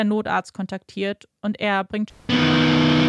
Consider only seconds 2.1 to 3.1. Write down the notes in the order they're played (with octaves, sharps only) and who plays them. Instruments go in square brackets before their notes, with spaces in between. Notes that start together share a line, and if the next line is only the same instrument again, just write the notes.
[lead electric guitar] D#3 B3